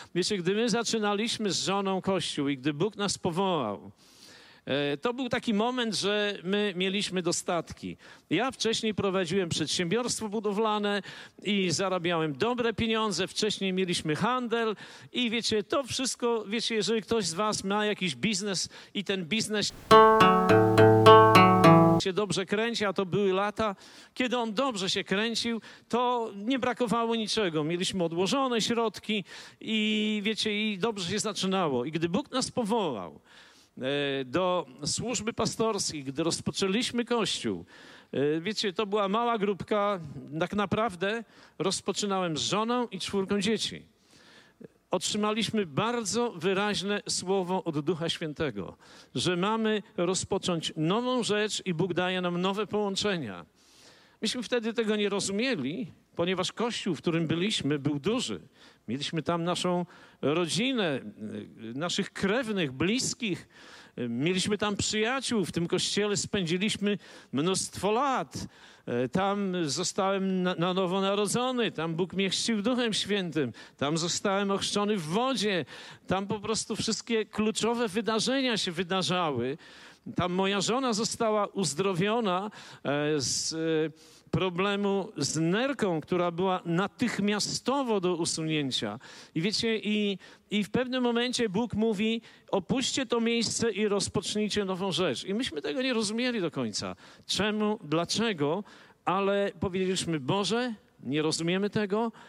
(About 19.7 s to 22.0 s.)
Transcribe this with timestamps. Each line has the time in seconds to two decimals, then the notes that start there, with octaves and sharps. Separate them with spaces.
19.91 A3
20.20 F#3
20.49 A2
20.78 A2
21.06 A3
21.35 F#3
21.64 E3